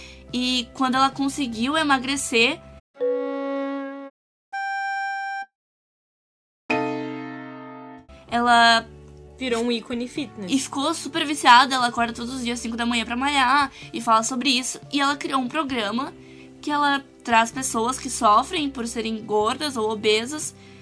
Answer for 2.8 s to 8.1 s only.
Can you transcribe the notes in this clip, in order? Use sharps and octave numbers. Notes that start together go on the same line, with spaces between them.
C#4 B4
G5
C3 D#4 A4 F5 D#7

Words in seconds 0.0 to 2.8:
E quando ela conseguiu emagrecer,